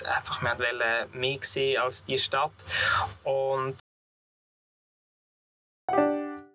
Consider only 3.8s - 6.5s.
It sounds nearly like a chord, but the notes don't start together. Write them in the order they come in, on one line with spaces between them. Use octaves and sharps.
F#5 G4 D4